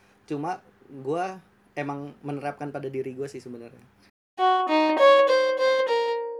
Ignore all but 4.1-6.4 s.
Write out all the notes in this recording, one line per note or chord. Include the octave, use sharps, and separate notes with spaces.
F#4
D#4
C#5
C5
C5
A#4